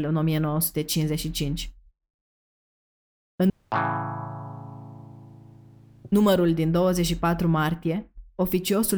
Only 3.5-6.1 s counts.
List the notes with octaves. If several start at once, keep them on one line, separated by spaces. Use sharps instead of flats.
A2 C#3 E3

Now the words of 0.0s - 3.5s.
în 1955. În